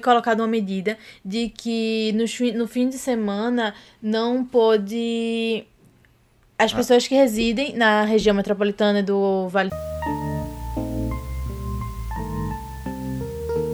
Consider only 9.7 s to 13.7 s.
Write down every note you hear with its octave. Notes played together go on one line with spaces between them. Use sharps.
D#2 D#5
A#5
D3 A3 D4 A5
A#1
A#2 A3 C4 D#4
C2 C6
A#2 G3
A1 C6
A5
G2 D#3 A3 A#5
C2 A5
C3 G3 C4 A5
D#2 A#4
A#4
D#3 A#3 A4